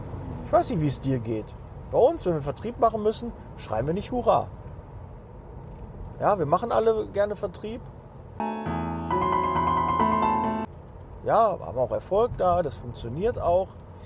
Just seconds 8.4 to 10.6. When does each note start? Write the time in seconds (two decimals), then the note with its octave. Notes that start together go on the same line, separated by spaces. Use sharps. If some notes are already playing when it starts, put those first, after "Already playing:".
Already playing: F#3 A3 G#5 A#5
8.66 E2
9.11 F#3 B5
9.22 C6
9.32 B5
9.44 C6
9.55 E2 B5
9.67 C6
9.77 B5
9.89 C6
10.00 A3 B5
10.12 C6
10.22 A5 B5
10.44 A3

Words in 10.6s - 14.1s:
Ja, haben auch Erfolg da, das funktioniert auch.